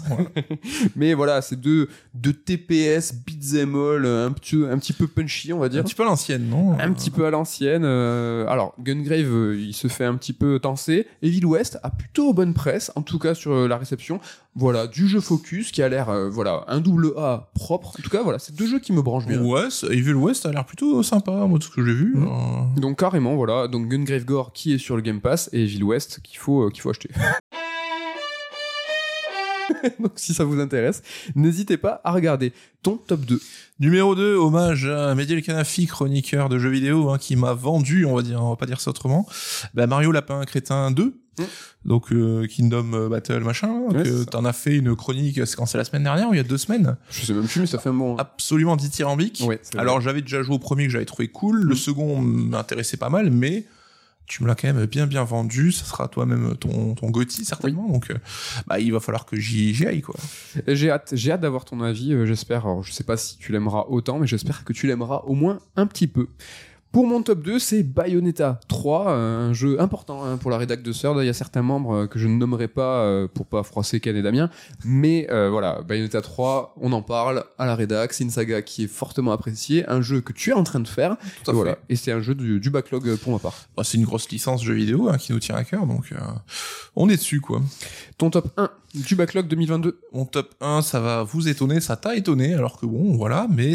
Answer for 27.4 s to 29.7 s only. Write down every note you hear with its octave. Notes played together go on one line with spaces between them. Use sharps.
E4
D5
D5
D#5
G4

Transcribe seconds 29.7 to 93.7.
donc si ça vous intéresse, n'hésitez pas à regarder ton top 2. Numéro 2, hommage à Mehdi Kanafi, chroniqueur de jeux vidéo, hein, qui m'a vendu, on va dire, on va pas dire ça autrement, bah, Mario Lapin Crétin 2. Mm. Donc euh, Kingdom Battle machin, Ouais, que t'en as fait une chronique, c'est quand c'est la semaine dernière ou il y a deux semaines, Je sais même plus, mais ça fait un absolument dithyrambique. Ouais. Alors j'avais déjà joué au premier que j'avais trouvé cool, le Mm. second m'intéressait pas mal, mais tu me l'as quand même bien bien vendu, ça sera toi-même ton ton Gotti certainement, donc euh, bah il va falloir que j'y aille quoi. J'ai hâte, j'ai hâte d'avoir ton avis. euh, j'espère. Alors, je sais pas si tu l'aimeras autant, mais j'espère que tu l'aimeras au moins un petit peu. Pour mon top 2, c'est Bayonetta 3, euh, un jeu important hein, pour la rédac de Sœur. Il y a certains membres euh, que je ne nommerai pas euh, pour pas froisser Ken et Damien, mais euh, voilà, Bayonetta 3, on en parle à la rédac. C'est une saga qui est fortement appréciée, un jeu que tu es en train de faire. Tout à et fait. voilà, et c'est un jeu du, du backlog euh, pour ma part. Bah, c'est une grosse licence jeu vidéo hein, qui nous tient à cœur, donc euh, on est dessus quoi. Ton top 1 du backlog 2022. Mon top 1, ça va vous étonner, ça t'a étonné, alors que bon, voilà, mais